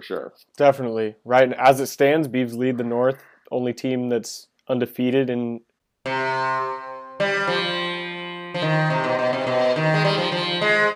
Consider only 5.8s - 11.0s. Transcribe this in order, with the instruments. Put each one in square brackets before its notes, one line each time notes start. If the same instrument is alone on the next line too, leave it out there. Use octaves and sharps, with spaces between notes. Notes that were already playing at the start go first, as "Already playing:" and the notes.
[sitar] C3
G3
F3
F3
D#3
C3
B2
B2
C3
B2
D#3
G#3
G3
F3
F3
G#3